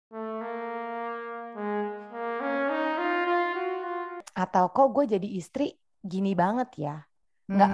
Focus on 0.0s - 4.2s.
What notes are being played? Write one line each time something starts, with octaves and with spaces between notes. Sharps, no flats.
A3
A#3
G#3
A#3
C#4
D#4
F4
F4
F#4
F4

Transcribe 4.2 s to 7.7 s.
Atau kok gue jadi istri gini banget ya, nggak